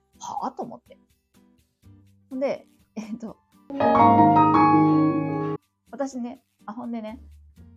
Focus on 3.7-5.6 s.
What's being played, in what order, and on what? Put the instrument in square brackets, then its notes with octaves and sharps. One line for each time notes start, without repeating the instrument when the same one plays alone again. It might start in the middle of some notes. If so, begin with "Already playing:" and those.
Already playing: [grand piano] C#4
[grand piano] A#3 [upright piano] D#5 G#5
[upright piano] C#6
[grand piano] G#2 [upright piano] F5 A#5
[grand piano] D#3 [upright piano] F5 A#5
[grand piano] G#4 [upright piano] A#5 D#6
[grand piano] D#3 [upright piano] G#5 C#6
[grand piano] D#3
C#4
D#3
G#4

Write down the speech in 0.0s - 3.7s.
はぁと思って。ほんで、えっと、